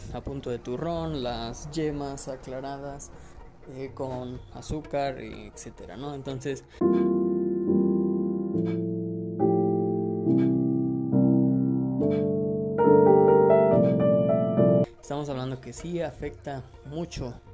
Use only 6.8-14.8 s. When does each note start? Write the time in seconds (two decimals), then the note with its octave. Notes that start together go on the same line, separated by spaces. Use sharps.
6.81 F2 E3 G3 A#3 F4
7.67 F2 E3 G3 A#3
8.53 A2 F3 A3
9.39 A2 F3 A3 G4
10.26 C2 C3 E3
11.12 C2 C3 E3
11.99 G2 D3 A3
12.78 A#4
12.84 G2 D3 A3 A4
13.06 G4
13.28 A#4
13.50 E5
13.71 C2 A#2 F3 A3 D5
14.00 D5
14.29 E5
14.57 C2 A#2 F3 A3 D5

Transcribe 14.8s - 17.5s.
estamos hablando que sí afecta mucho